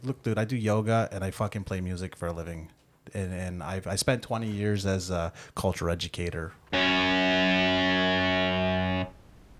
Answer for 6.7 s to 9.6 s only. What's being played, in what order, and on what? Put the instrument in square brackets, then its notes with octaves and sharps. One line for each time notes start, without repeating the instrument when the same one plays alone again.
[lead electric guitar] F#2 C#4